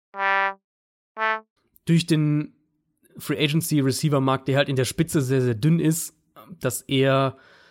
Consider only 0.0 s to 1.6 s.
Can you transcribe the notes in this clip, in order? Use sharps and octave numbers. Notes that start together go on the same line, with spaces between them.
G3
A3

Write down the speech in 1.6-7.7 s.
durch den Free Agency-Receiver-Markt, der halt in der Spitze sehr, sehr dünn ist, dass er